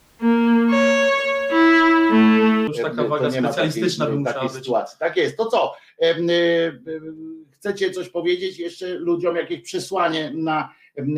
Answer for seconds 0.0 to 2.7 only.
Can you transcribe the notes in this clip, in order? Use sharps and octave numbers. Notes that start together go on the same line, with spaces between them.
A#3
C#5
E4
A3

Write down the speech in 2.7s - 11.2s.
już e, taka waga nie ma specjalistyczna by takiej, musiała takiej być. sytuacji. Tak jest. To co? E, e, e, Chcecie coś powiedzieć jeszcze ludziom, jakieś przesłanie na, e,